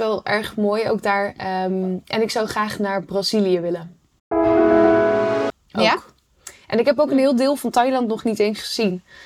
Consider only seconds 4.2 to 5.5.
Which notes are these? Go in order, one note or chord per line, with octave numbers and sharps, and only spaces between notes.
A2 G#3 B3 E4 G#4
E4
F#4
E4
B2 A3 C#4 F#4 G#4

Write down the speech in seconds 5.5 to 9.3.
Ook. Ja? En ik heb ook een heel deel van Thailand nog niet eens gezien.